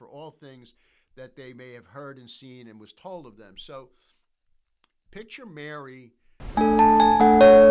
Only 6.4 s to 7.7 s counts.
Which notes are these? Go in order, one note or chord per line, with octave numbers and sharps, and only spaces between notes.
A3 D4 A4 G#5
A5
G#5
A3 D4 A4 F#5
C#5